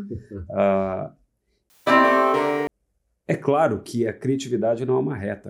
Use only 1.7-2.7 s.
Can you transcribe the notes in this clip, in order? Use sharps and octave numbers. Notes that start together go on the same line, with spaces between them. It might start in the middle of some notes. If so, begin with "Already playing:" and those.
C4 E4 G4 D5
A3
D3 A#4